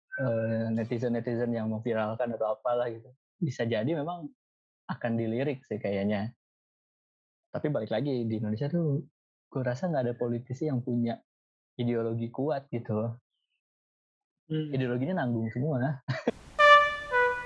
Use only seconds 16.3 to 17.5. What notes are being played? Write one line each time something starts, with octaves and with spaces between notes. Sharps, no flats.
D5
B4